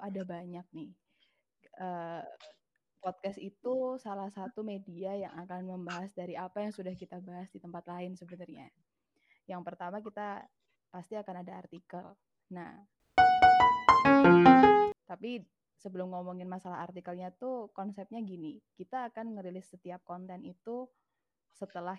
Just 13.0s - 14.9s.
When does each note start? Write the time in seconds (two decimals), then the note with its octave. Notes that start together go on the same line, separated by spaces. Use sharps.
13.18 F#5
13.42 F#5
13.60 B5
13.89 C6
14.05 C#4
14.24 F3
14.46 C4
14.63 G#4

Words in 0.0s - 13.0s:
ada banyak nih Eh, podcast itu salah satu media yang akan membahas dari apa yang sudah kita bahas di tempat lain sebenarnya yang pertama kita pasti akan ada artikel. Nah,